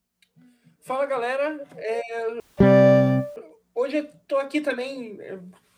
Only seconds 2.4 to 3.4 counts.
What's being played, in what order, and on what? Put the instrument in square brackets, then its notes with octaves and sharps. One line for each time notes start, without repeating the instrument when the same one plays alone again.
[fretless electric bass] C3 G3 [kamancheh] D5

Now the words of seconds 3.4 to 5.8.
hoje eu tô aqui também é,